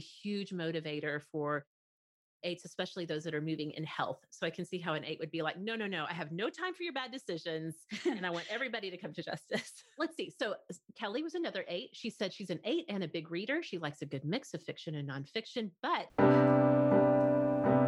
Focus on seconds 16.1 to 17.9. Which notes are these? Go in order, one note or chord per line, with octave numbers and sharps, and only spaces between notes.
C3 G3 B3 D4
C3 G3 B3 D4
C3 G3 B3 D4